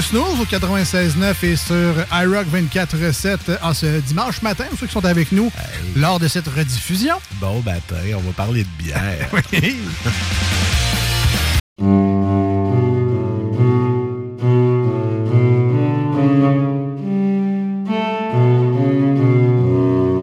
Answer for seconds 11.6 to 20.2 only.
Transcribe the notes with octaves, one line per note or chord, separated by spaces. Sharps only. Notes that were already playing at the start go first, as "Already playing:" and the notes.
G2
G2
B2
A2
B2
B2
A2
B2
D3
C#3
G3
A3
B2
C#3
B2
F#2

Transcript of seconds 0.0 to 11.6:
snooze au 96.9 et sur iRock 24.7 en ce dimanche matin, pour ceux qui sont avec nous lors de cette rediffusion. Bon matin, on va parler de bière. Oui.